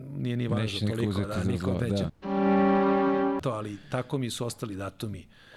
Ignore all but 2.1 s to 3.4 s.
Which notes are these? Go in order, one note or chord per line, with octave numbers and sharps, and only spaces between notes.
G3 C#4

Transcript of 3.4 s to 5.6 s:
to, ali tako mi su ostali datumi.